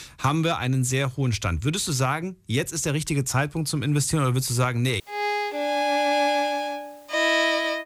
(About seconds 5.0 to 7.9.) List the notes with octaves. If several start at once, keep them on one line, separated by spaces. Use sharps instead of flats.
G#4
D4 G#5
E4 D#5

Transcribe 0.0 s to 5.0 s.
haben wir einen sehr hohen Stand. Würdest du sagen, jetzt ist der richtige Zeitpunkt zum Investieren oder würdest du sagen, nee,